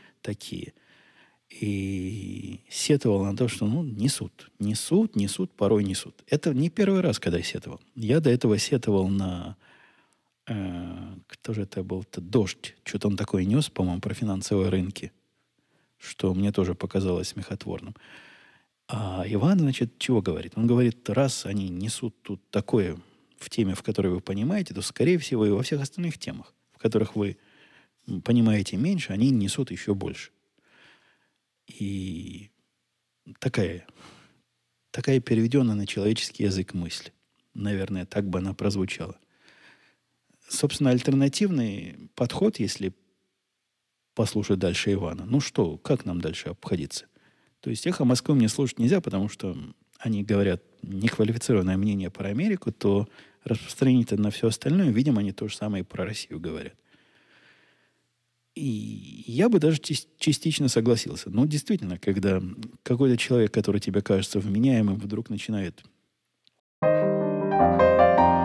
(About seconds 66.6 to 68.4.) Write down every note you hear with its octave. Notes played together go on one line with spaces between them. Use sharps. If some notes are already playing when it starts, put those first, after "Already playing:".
D#3 C5 D#5
G3
D4
G3
G5
F2 D5 F5
F2 C5 D#5
F2 D5 F5
F2 G5 A#5